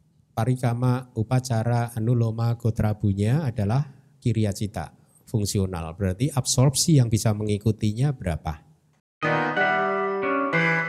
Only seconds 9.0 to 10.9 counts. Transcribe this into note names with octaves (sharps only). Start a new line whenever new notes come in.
A#2 D#3 B3 D#5
G3 E5 F#5
C#4 D4
E3 B4 C5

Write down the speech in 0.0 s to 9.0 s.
parikama upacara anuloma gotrabunya adalah cita fungsional. Berarti absorpsi yang bisa mengikutinya berapa?